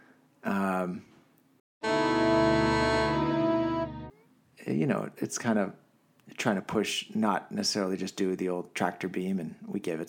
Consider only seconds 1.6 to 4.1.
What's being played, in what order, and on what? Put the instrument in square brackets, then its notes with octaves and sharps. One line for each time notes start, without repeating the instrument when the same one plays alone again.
[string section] D2 B2 D#4 [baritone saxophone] A3 [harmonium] E4